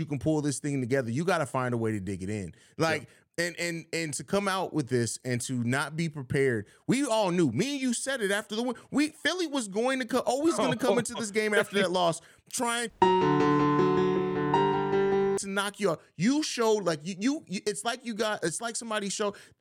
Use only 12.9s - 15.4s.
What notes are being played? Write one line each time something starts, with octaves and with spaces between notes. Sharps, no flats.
F#3 A#5
D3
D3
D3
F#3
F#3
F#3
D3
G3 A#5
G3
G3
G3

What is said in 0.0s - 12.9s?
you can pull this thing together, you got to find a way to dig it in. Like. And and and to come out with this and to not be prepared, we all knew. Me and you said it after the win. We Philly was going to co- always going to come into this game after that loss, trying